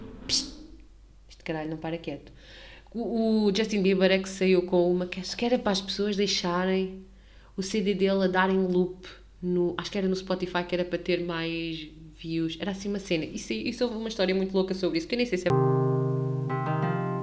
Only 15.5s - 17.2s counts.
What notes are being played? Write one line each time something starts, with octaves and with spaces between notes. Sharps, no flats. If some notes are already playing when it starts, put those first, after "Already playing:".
Already playing: C3 D#3
C3
D#3
F3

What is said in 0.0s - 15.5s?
Psst, este caralho não para quieto. O, o Justin Bieber é que saiu com uma que acho que era para as pessoas deixarem o CD dele a dar em loop. No, acho que era no Spotify que era para ter mais era assim uma cena. Isso, isso houve uma história muito louca sobre isso, que eu nem sei se é